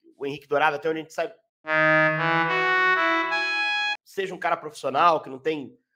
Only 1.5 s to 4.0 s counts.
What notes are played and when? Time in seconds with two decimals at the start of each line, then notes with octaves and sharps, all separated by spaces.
1.66 D#3
2.18 E3
2.47 F#4
2.95 E4
3.30 G#5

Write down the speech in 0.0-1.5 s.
o Henrique Dourado, até onde a gente sabe,